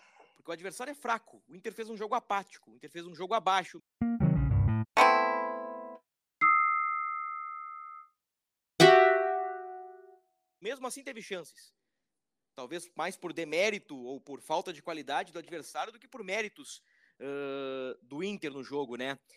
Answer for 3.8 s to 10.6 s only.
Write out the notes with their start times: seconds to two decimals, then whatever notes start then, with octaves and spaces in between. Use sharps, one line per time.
4.02 A#3
4.20 C3 D#3 F#3 G3
4.36 A#1 C#3
4.48 D#1 C2 G2
4.68 A2
4.97 A3 B3 C4 E4
6.41 D#6 E6 C7
8.80 F#4 G4 E5 F#5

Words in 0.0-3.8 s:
Porque o adversário é fraco. O Inter fez um jogo apático, o Inter fez um jogo abaixo.